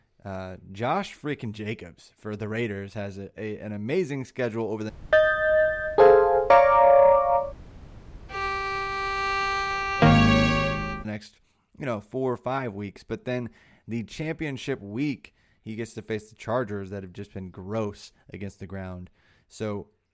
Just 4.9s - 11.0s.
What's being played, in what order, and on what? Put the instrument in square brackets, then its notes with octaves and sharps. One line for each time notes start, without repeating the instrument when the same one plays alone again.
[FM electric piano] D#5 G6 A6
G#4 A4 C5 F5 G#5
C#5 D5 F5 A#5 C#6 D6
[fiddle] G4
[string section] G#1 C#5 [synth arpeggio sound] D#3 A#3